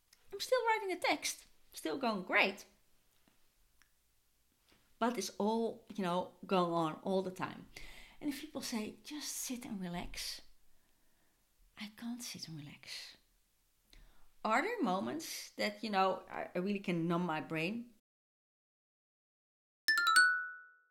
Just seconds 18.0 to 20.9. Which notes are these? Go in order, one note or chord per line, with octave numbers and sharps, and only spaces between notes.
A6
F6
E6
F#6